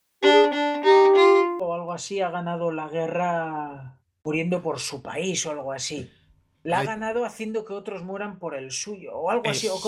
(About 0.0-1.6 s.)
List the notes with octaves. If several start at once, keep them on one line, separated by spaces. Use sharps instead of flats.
D4 G4
G#4
D4
D#4 G4
F4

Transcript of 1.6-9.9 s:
o algo así ha ganado la guerra muriendo por su país o algo así. La ha ganado haciendo que otros mueran por el suyo, o algo así, o que